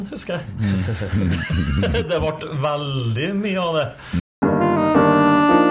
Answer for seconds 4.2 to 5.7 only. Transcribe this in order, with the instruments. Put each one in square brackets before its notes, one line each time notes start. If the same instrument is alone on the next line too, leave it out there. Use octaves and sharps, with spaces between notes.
[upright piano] G1 G2 D#3 A#3
[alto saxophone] F4
D#4
[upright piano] G1 G2 D#3 A#3 [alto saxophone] D4
[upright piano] F3 A#3 D#4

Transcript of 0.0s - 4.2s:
husker jeg. det ble veldig mye av det.